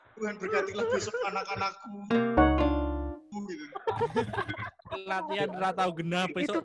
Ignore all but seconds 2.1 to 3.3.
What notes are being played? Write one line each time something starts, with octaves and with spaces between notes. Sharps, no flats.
C3 A#3
C#2 D#4 C#5 F#5
D4 F4